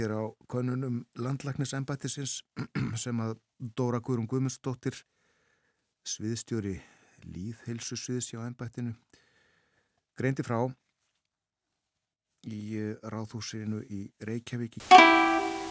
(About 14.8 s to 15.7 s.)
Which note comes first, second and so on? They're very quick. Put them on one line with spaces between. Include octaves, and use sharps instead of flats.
F#4 G4 E4